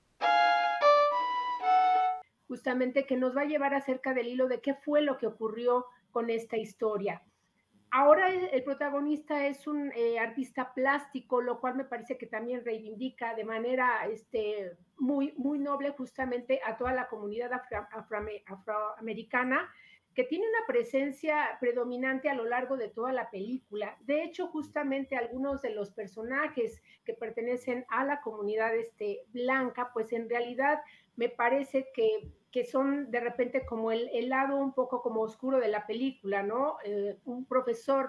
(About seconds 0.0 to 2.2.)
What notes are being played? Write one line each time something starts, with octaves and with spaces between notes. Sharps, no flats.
F5 G#5
D5
B5
A4 F#5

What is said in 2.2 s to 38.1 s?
justamente que nos va a llevar acerca del hilo de qué fue lo que ocurrió con esta historia. Ahora el, protagonista es un eh, artista plástico, lo cual me parece que también reivindica de manera este, muy, muy noble justamente a toda la comunidad afroamericana que tiene una presencia predominante a lo largo de toda la película. De hecho, justamente algunos de los personajes que pertenecen a la comunidad este, blanca, pues en realidad me parece que, que son de repente como el, lado un poco como oscuro de la película, ¿no? Eh, un profesor